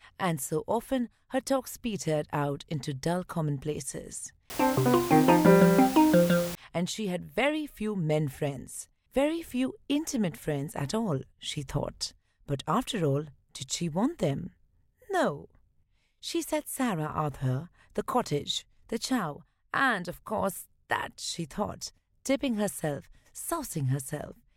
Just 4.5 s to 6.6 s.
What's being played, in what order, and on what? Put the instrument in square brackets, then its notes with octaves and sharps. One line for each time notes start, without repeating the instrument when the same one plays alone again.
[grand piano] C4 [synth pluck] D4
[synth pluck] C3
[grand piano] B3
[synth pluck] F4
[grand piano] D#3 [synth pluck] C4
[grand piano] F3 [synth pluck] D#4
[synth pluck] F3 [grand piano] G3
[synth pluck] F3
C4
D#4
F3
F3